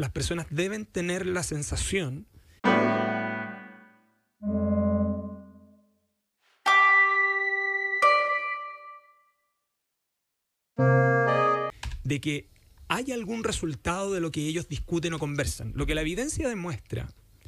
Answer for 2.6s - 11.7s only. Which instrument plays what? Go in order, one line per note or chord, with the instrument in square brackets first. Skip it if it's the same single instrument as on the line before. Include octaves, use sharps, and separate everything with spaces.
[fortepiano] A2 G3 B3 D4 F#4 B4
[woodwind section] F2 G3 G#3
[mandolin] G4 D6 [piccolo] B6
[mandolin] D5
[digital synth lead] C3 [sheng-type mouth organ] A#3
[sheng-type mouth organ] G#4 D5 D#5